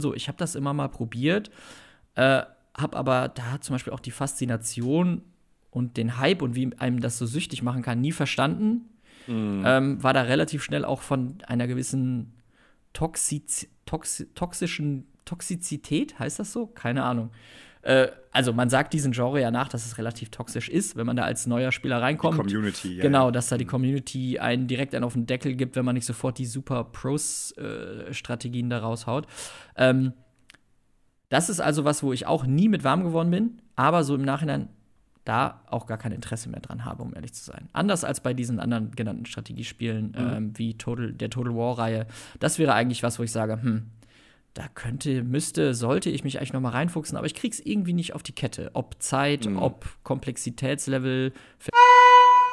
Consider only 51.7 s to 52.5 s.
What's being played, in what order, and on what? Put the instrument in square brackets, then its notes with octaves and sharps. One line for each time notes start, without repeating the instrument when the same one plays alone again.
[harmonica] B4